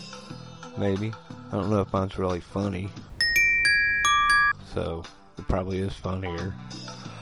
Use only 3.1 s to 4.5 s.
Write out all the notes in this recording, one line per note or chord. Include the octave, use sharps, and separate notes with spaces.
A#6
D7
G#6
D6
G#6